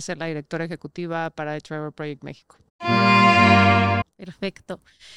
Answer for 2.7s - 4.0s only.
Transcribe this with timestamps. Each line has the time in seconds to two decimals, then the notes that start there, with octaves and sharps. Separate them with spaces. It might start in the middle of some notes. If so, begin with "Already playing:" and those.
2.84 A#2 G3 A#3 F4
3.34 G2 G3 A#3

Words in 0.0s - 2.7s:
ser la directora ejecutiva para The Trevor Project México.